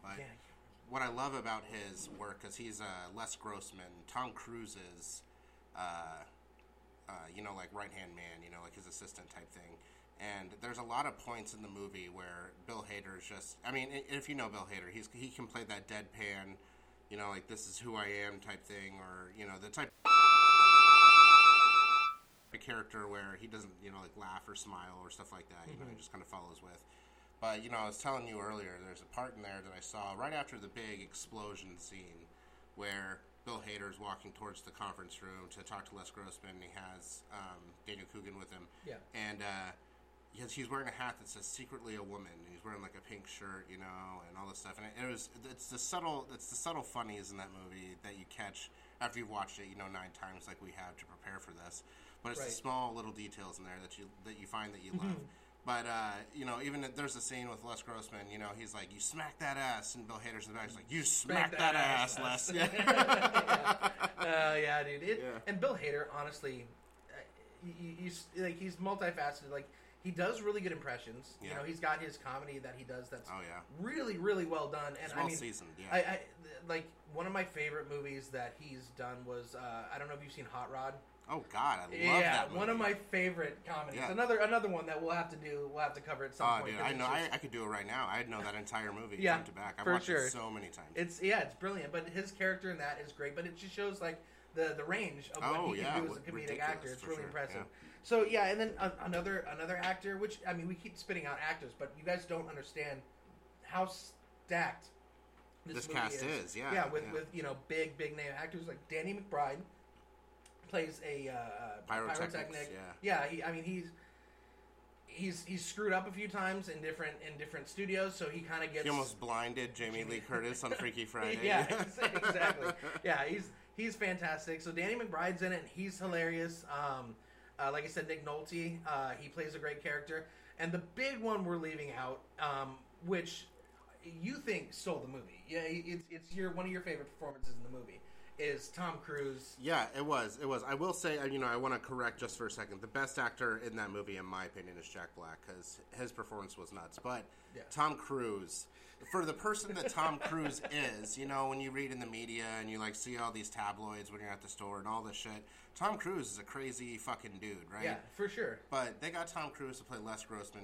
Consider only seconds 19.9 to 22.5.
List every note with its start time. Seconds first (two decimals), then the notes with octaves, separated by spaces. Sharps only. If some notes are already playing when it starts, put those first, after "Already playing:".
20.08 D6 E6